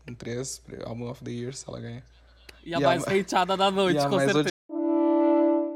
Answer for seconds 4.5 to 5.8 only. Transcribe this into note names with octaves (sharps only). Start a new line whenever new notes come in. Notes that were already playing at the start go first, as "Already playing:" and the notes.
D4 E4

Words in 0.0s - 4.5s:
Com três Album of the Year, se ela ganhar. E a E a mais ma- hateada da noite, e a com mais certeza.